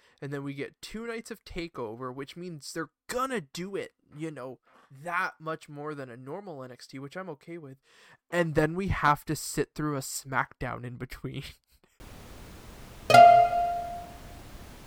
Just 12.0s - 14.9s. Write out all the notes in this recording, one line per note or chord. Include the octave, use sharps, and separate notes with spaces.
D#5 F5